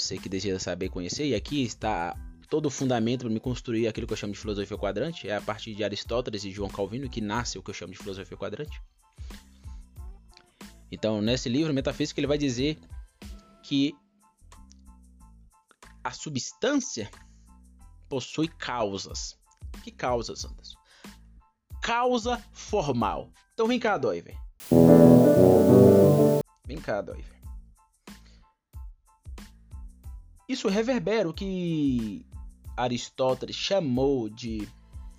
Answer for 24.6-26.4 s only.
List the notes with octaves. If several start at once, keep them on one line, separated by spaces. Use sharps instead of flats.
E2 B2
A3 D4
B2
A3 D4
F#2 B2
A3 D4
G2 B2
A3 D4
D3
A3 D4